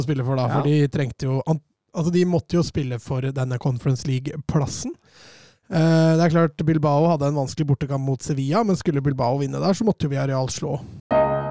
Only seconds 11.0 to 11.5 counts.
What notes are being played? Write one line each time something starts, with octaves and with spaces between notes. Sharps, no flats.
C#2 D#5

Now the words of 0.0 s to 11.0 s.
spille for, da. Ja. For de trengte jo Altså, de måtte jo spille for denne Conference League-plassen. Eh, det er klart Bilbao hadde en vanskelig bortekamp mot Sevilla, men skulle Bilbao vinne der, så måtte jo Villarreal slå